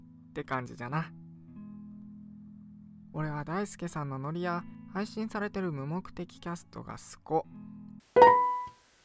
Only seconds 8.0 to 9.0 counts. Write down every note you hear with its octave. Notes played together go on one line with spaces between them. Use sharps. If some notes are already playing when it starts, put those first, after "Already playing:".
B4
A#5
B5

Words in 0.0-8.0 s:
って感じじゃな俺は大輔さんのノリや配信されてる無目的キャストがスコ。